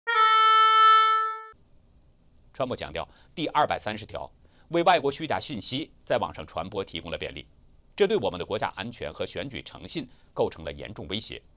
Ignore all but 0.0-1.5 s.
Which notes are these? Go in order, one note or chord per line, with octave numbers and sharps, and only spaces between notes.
A#4
A4